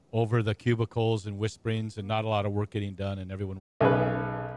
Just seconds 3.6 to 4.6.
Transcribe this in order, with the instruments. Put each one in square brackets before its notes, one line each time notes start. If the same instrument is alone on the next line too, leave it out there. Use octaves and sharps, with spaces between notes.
[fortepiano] B1 C#4 G#4 B4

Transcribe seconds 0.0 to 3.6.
over the cubicles and whisperings, and not a lot of work getting done, and everyone